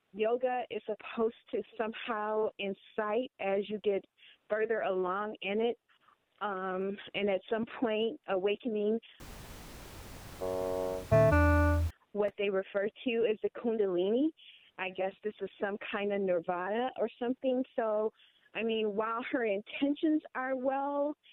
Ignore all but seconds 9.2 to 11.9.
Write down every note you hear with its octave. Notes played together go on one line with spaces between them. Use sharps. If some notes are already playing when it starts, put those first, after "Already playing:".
F#2
A#2 D#3 A3 C#4
E2 D4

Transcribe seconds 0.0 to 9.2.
yoga is supposed to somehow incite as you get further along in it, um, and at some point awakening